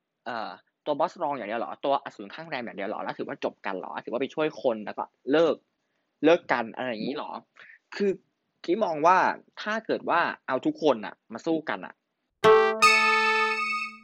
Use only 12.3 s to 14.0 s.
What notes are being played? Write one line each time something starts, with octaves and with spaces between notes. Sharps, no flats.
A3 G4
A4 D#6 C#7 E7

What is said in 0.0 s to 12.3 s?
เอ่อตัวบอสรองอย่างเดียวหรอตัวอสูรข้างแรมอย่างเดียวหรอแล้วถือว่าจบกันหรอถือว่าไปช่วยคนแล้วก็เลิกเลิกกันอะไรอย่างนี้หรอคือที่มองว่าถ้าเกิดว่าเอาทุกคนอะมาสู้กันอะ